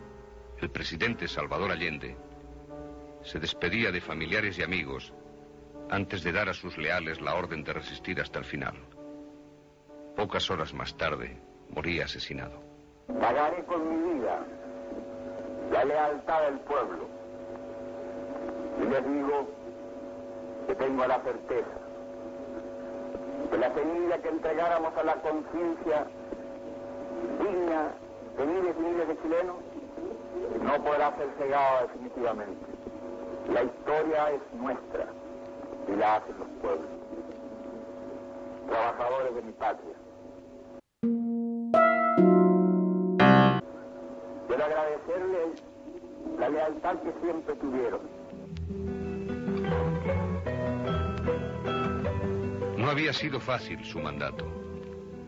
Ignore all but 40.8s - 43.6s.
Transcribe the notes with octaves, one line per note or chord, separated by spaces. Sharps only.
A#3
E5 F5
F#3 D#4 F4
C2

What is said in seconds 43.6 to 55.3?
Quiero agradecerles la lealtad que siempre tuvieron. No había sido fácil su mandato.